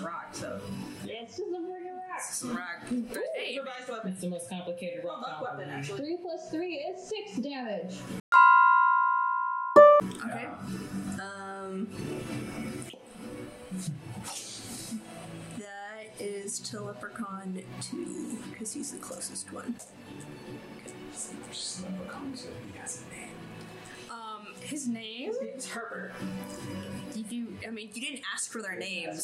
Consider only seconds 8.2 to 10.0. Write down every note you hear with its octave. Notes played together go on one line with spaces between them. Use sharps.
B5 C6 F6
D5